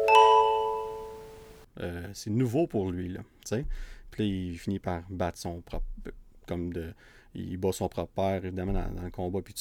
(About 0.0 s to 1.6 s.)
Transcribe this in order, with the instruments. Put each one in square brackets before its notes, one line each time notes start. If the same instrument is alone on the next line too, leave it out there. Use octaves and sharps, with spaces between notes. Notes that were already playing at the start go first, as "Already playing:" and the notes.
Already playing: [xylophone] A4 C#5 E5
A5
B5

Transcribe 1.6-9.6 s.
c'est nouveau pour lui, là. sais il finit par battre son propre. Comme de. Il bat son propre père, évidemment, dans, le combat, puis tout